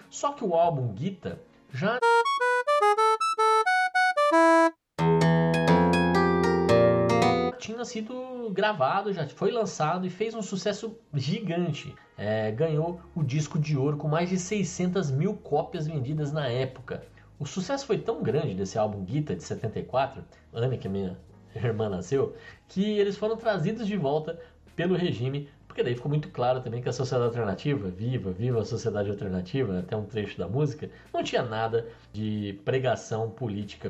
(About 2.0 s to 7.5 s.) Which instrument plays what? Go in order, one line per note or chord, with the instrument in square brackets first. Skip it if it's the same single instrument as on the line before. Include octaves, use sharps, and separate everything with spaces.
[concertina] A#4
C#6
B4
D5
G#4
A4
E6
A4
F#5
F#5
D5
E4
[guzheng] E2
E3
G#5
F2
G#5
G4
A#4
A#2
A#3
B3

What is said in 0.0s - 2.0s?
Só que o álbum Gita já